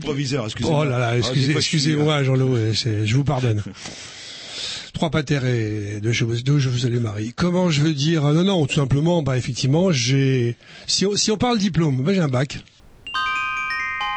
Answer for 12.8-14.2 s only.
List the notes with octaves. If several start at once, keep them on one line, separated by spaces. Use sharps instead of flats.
F7
C6 D#6 G6 G7
D7
D#7
D7
A#6
C7
G#5 C6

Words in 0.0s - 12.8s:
proviseur, excusez-moi. Oh là là, Ah, excusez, suis- excusez-moi, Jean-Loup, euh, c'est- je vous pardonne. Trois patères et deux chevaux, deux je vous salue Marie. Comment je veux dire Non, non, tout simplement, bah effectivement, j'ai. Si on, si on parle diplôme, bah, j'ai un bac,